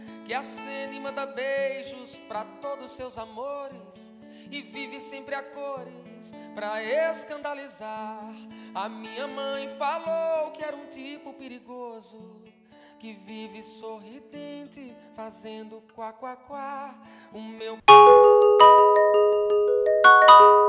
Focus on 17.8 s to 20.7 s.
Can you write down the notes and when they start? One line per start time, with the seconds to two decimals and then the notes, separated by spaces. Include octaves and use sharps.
17.88 G#4 G#5 C#6
18.07 B4
18.24 G#4
18.42 G#4
18.60 D#5 B5 D#6
18.78 G#4
18.96 D#5
19.14 G#4
19.33 G#4
19.50 G#4
19.68 B4
19.86 D#5
20.04 F#5 C#6 F#6
20.22 D#5
20.28 B5 D#6
20.40 G#4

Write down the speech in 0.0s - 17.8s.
que acena e manda beijos pra todos seus amores e vive sempre a cores pra escandalizar. A minha mãe falou que era um tipo perigoso que vive sorridente, fazendo quá quá quá. O meu